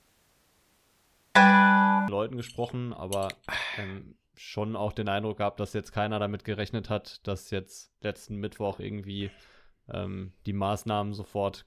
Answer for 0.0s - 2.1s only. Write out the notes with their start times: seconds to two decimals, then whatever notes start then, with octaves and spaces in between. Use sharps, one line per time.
1.35 G3 D4 B4 G#5